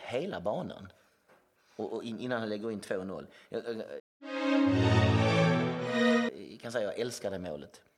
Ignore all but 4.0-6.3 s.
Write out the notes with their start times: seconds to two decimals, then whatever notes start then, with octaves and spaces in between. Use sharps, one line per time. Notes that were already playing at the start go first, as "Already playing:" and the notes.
4.20 C#4 D#4 C5
4.64 F#2 A2 F#4 D#5 A5 A#5
5.02 E3 A4 C#5 G5 D6
5.38 B2
5.75 A#3 B4 D#5 A#6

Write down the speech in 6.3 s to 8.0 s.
jag kan säga att jag älskar det målet.